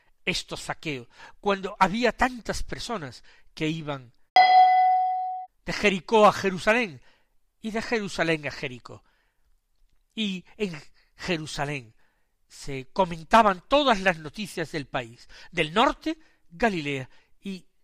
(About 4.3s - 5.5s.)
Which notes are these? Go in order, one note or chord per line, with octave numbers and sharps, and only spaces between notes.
F#5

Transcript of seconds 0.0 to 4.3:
esto Zaqueo, cuando había tantas personas que iban